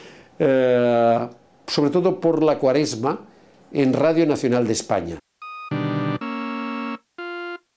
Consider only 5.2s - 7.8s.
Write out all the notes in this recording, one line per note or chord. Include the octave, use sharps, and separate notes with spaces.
D#6
B2 D3 D#3 G3 D4
A#3 C#4 E6
F4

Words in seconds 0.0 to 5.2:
eh, sobre todo por la cuaresma, en Radio Nacional de España.